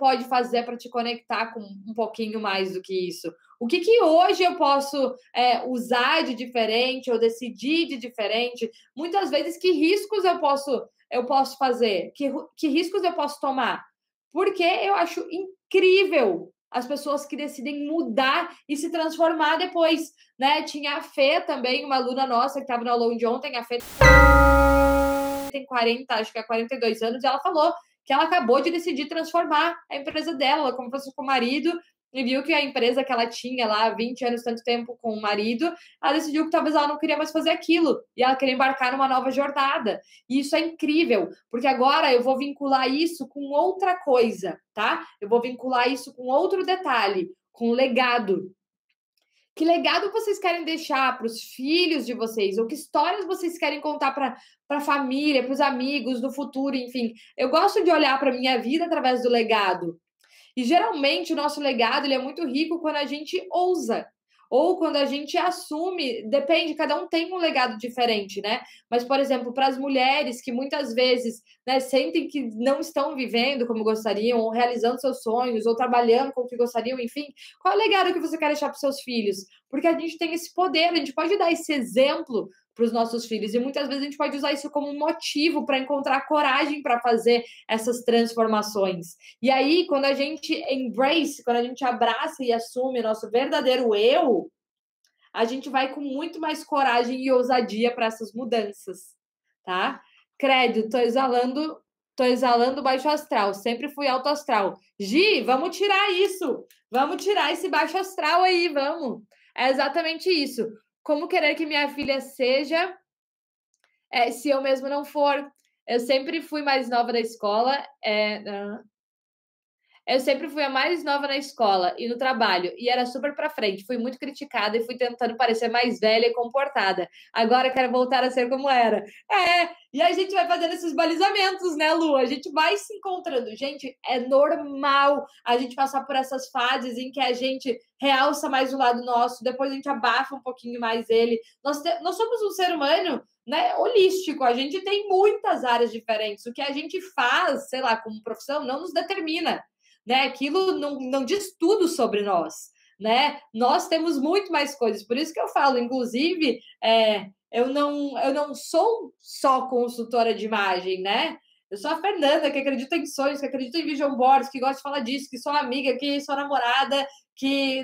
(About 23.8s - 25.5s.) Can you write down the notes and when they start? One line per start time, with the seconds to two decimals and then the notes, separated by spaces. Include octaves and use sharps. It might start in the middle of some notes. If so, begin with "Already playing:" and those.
24.01 B1 D3 C#4 C5 A#5 D#6 F6 B6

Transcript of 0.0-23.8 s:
pode fazer para te conectar com um pouquinho mais do que isso? O que, que hoje eu posso é, usar de diferente ou decidir de diferente? Muitas vezes, que riscos eu posso, eu posso fazer? Que, que riscos eu posso tomar? Porque eu acho incrível as pessoas que decidem mudar e se transformar depois, né? Tinha a Fê também, uma aluna nossa que estava no aula de ontem, a Fê